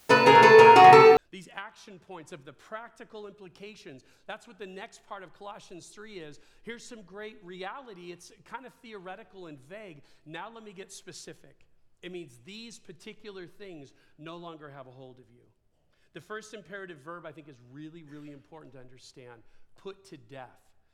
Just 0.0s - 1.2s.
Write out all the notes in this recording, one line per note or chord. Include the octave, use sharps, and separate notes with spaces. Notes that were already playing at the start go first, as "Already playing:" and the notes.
A#2 A4 B4
G#4 A#4
A3
A4 B4
A#2 G#4 A#4
F#4 G#4
F3
G4 A4